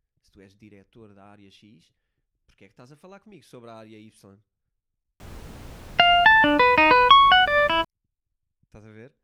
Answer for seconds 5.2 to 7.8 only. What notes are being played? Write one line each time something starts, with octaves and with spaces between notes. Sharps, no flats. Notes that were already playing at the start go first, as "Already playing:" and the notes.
F5
A5
D4
B4
D#4
B4
C#6
F#5
D5
E4